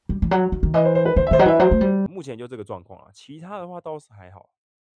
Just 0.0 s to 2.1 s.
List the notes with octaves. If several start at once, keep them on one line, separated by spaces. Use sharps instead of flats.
G3
E3
F#3
D#3
D#3
E3 D#5
C5
C5
B4
D#3 C5
E5
D#3 C5
F#3 D#5
E3 E5
F#3 C5
A3
G3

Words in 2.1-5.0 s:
目前就这个状况啊，其他的话倒是还好。